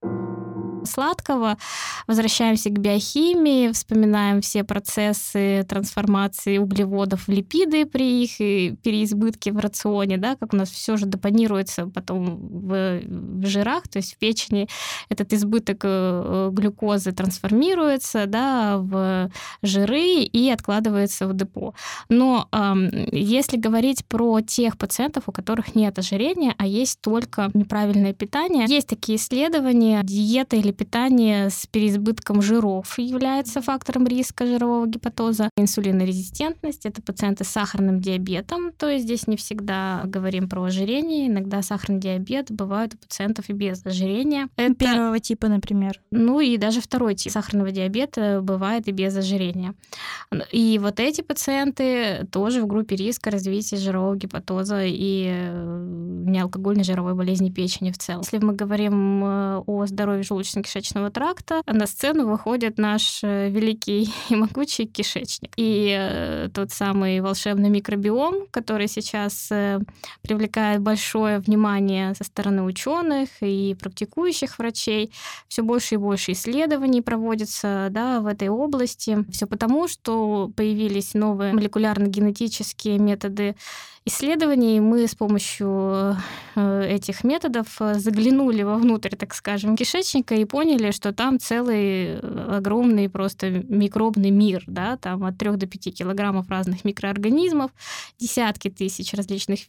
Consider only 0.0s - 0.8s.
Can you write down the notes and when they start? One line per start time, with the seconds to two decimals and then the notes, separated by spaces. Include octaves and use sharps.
0.02 C2 A#2 F#3 B4
0.56 C2 A#2 F#3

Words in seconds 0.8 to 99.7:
сладкого, возвращаемся к биохимии, вспоминаем все процессы трансформации углеводов в липиды при их переизбытке в рационе, да, как у нас все же депонируется потом в, в жирах, то есть в печени этот избыток э, глюкозы трансформируется да, в жиры и откладывается в депо. Но э, если говорить про тех пациентов, у которых нет ожирения, а есть только неправильное питание, есть такие исследования, диета или питание с переизбытком жиров является фактором риска жирового гепатоза. Инсулинорезистентность— это пациенты с сахарным диабетом, то есть здесь не всегда говорим про ожирение, иногда сахарный диабет бывает у пациентов и без ожирения. Это... Первого типа, например. Ну и даже второй тип сахарного диабета бывает и без ожирения. И вот эти пациенты тоже в группе риска развития жирового гепатоза и э, неалкогольной жировой болезни печени в целом. Если мы говорим э, о здоровье желудочно-кишечного тракта, на сцену выходит наш э, великий и могучий кишечник. И тот самый волшебный микробиом, который сейчас привлекает большое внимание со стороны ученых и практикующих врачей, все больше и больше исследований проводится да, в этой области. Все потому, что появились новые молекулярно-генетические методы исследований. Мы с помощью э, этих методов заглянули вовнутрь, так скажем, кишечника и поняли, что там целый э, огромный просто микробный мир, да, там от 3 до 5 килограммов разных микроорганизмов, десятки тысяч различных